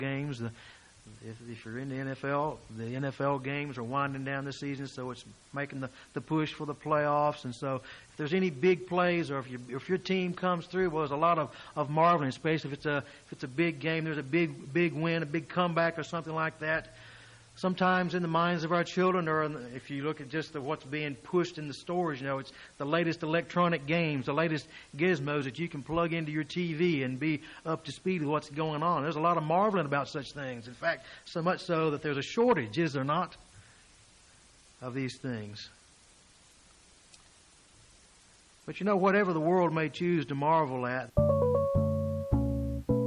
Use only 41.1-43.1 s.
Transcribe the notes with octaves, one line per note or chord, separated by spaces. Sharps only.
F#2 D3 A3 D5
C#5
B4
C#5
F#2 D3 A3
C#2 B2 A3 C#4
B2 A3 C#4 B4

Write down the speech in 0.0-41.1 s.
games. If, if you're in the NFL, the NFL games are winding down the season, so it's making the, the push for the playoffs. And so, if there's any big plays, or if, you, if your team comes through, well, there's a lot of, of marveling, especially if it's a if it's a big game. There's a big big win, a big comeback, or something like that sometimes in the minds of our children, or the, if you look at just the, what's being pushed in the stores, you know, it's the latest electronic games, the latest gizmos that you can plug into your TV and be up to speed with what's going on. There's a lot of marveling about such things. In fact, so much so that there's a shortage, is there not, of these things. But you know, whatever the world may choose to marvel at,